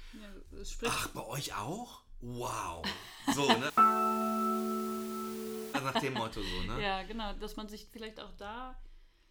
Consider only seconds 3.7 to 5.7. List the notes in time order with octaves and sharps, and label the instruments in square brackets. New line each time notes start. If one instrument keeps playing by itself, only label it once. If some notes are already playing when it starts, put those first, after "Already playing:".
[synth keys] A3 F#4 [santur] E6